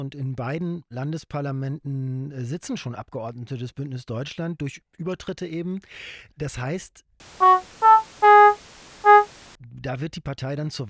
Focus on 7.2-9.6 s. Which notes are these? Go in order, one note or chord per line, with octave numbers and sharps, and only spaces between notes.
F#4
A4
G#4
G#4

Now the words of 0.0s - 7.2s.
und in beiden Landesparlamenten äh, sitzen schon Abgeordnete des Bündnis Deutschland durch Übertritte eben. Das heißt,